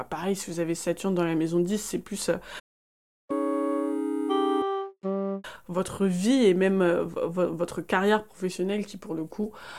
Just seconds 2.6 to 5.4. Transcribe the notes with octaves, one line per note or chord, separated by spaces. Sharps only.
C#4 D#4 G#4 C#5
G4
G3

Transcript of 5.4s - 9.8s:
votre vie et même euh, votre carrière professionnelle qui pour le coup